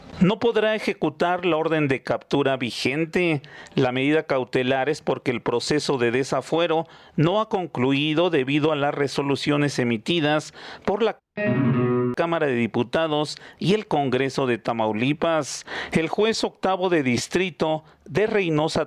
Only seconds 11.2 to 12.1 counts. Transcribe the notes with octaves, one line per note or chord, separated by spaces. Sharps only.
G#3
B2
C#3
A#2
B2